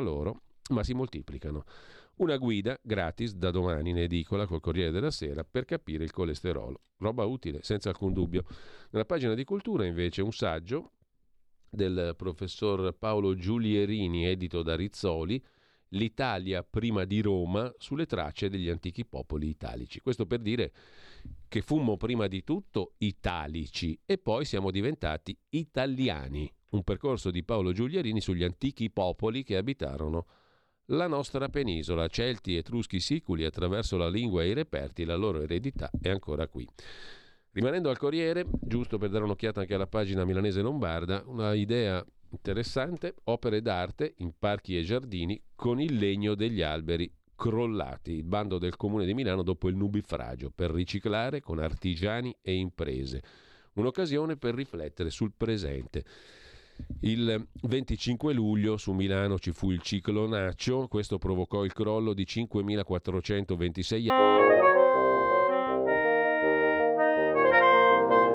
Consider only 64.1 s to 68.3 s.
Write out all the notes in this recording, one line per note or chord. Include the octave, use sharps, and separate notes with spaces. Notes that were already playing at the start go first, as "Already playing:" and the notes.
Already playing: C4
G#2
A#2 C#5
D#5
F#3
C#5
C4 C5
C2
A#2
F#3
C4
C2
D#3 A#4
A#3
D#4
D#2
D#3
A#3
D#4
D#2
A#2 C#5
C5
F3 A#4
C5
A#3
C2
A#2 C5